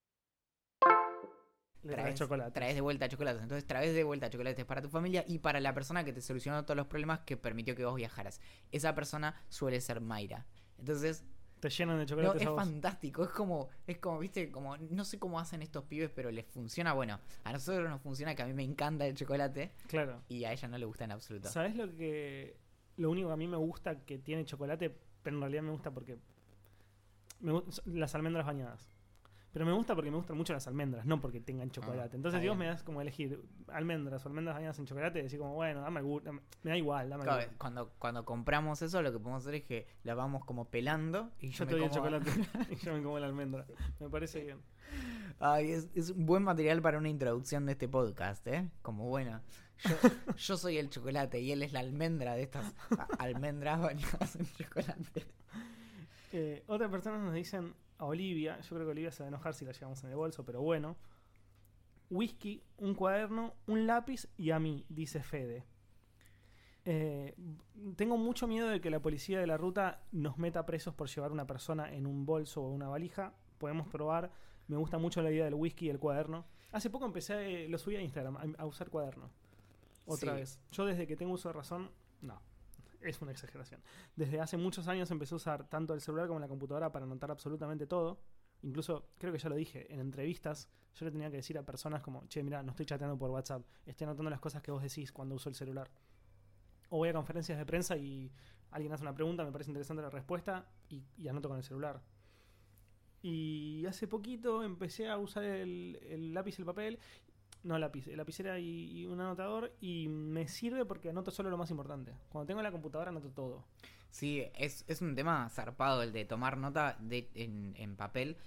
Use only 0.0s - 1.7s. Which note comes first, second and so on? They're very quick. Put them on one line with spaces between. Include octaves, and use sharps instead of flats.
C5 F4 A4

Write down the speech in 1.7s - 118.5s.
Traes chocolates. traes de vuelta chocolates. Entonces traes de vuelta chocolates para tu familia y para la persona que te solucionó todos los problemas que permitió que vos viajaras. Esa persona suele ser Mayra. Entonces, Te llenan de no, chocolates es a vos. fantástico. Es como, es como, viste, como, no sé cómo hacen estos pibes, pero les funciona. Bueno, a nosotros nos funciona que a mí me encanta el chocolate Claro. y a ella no le gusta en absoluto. ¿Sabes lo que... Lo único que a mí me gusta que tiene chocolate, pero en realidad me gusta porque... Me las almendras bañadas. Pero me gusta porque me gustan mucho las almendras, no porque tengan chocolate. Ah, Entonces, si vos me das como elegir almendras o almendras bañadas en chocolate, decís como, bueno, dame dame- me da igual, dame Claro, algún- cuando, cuando compramos eso, lo que podemos hacer es que la vamos como pelando y yo, Yo me te doy el chocolate y yo me como la almendra. Me parece bien. Ay, es, es un buen material para una introducción de este podcast, ¿eh? Como bueno, yo, yo soy el chocolate y él es la almendra de estas almendras bañadas en chocolate. Eh, otras personas nos dicen a Olivia, yo creo que Olivia se va a enojar si la llevamos en el bolso, pero bueno. Whisky, un cuaderno, un lápiz y a mí, dice Fede. Eh, tengo mucho miedo de que la policía de la ruta nos meta presos por llevar una persona en un bolso o una valija. Podemos probar. Me gusta mucho la idea del whisky y el cuaderno. Hace poco empecé, eh, lo subí a Instagram, a, a usar cuaderno. Otra Sí. vez. Yo desde que tengo uso de razón, no. Es una exageración. Desde hace muchos años empecé a usar tanto el celular como la computadora para anotar absolutamente todo. Incluso, creo que ya lo dije, en entrevistas yo le tenía que decir a personas como, che, mira, no estoy chateando por WhatsApp, estoy anotando las cosas que vos decís cuando uso el celular. O voy a conferencias de prensa y alguien hace una pregunta, me parece interesante la respuesta y, y anoto con el celular. Y hace poquito empecé a usar el, el lápiz y el papel. No lápiz, lapicera y, y un anotador. Y me sirve porque anoto solo lo más importante. Cuando tengo la computadora anoto todo. Sí, es, es un tema zarpado el de tomar nota de, en, en papel.